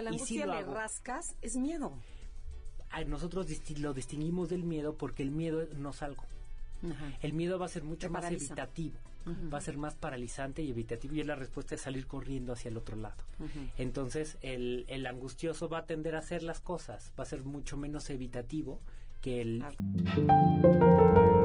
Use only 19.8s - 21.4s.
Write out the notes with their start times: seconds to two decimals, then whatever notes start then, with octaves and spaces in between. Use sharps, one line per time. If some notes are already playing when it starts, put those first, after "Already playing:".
Already playing: G2
19.94 F2
20.17 D3
20.29 G5
20.41 F2
20.64 F3 C5
20.81 A#4
20.86 F2
20.98 A4
21.10 G1
21.16 A#4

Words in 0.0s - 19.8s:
a la sí angustia lo le hago. rascas, es miedo. A nosotros disti- lo distinguimos del miedo porque el miedo no salgo. Ajá. El miedo va a ser mucho Te más paraliza. evitativo, va a ser más paralizante y evitativo y es la respuesta de salir corriendo hacia el otro lado. Entonces el, el angustioso va a tender a hacer las cosas, va a ser mucho menos evitativo que el, Ah, ok.